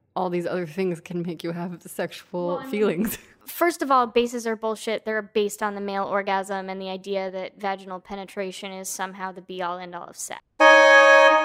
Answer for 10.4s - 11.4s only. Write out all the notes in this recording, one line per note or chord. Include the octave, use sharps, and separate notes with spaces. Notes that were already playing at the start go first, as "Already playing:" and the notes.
D#4 C#5 D#5 G#5